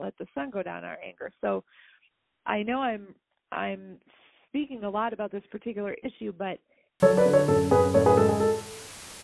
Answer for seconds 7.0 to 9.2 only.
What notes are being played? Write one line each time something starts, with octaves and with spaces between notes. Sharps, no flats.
F#3 A4 C#5
B4 D5
D3
A4 C#5
F#2 A4
F#2 G#4 B4
A2 A4 C#5
G#4 B4
G#3 A4
G#4
A4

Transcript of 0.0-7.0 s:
let the sun go down our anger. So I know I'm I'm speaking a lot about this particular issue, but